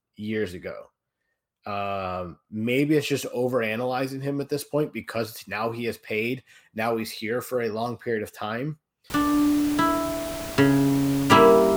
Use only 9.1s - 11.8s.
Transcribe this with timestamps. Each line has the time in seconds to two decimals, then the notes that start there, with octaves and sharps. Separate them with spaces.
9.14 D4
9.79 E4
10.58 C#3
11.30 G3 A#3 E4